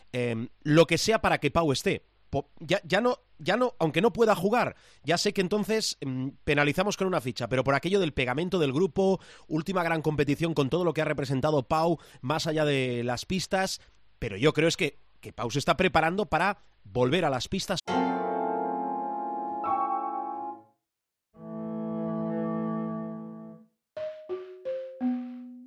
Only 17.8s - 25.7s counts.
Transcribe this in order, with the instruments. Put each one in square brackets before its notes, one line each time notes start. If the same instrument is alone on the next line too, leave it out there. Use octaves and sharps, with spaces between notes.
[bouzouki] A2 A4 F5 [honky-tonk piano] F#3 A#3 C4 [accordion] C#4 F4
[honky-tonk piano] G5 C#6 E6
[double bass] E3 A3
[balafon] D#5
F#4
C5
B3